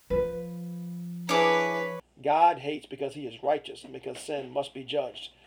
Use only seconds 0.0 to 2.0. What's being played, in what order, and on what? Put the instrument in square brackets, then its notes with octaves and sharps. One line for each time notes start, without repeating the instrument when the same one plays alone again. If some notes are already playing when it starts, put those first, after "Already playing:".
[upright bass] F3 [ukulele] B4
[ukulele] D4 E4 G#4 [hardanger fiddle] B4 [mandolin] C#5 D6